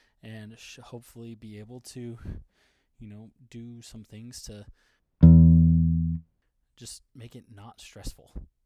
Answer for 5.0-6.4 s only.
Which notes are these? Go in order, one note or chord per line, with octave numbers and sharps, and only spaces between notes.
E2